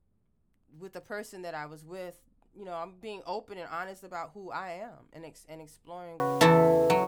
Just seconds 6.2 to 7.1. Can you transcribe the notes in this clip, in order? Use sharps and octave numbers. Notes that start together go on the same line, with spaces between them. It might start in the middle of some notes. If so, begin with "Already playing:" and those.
Already playing: C#3 F#4 B4
E2 E3 E4 A4
F#3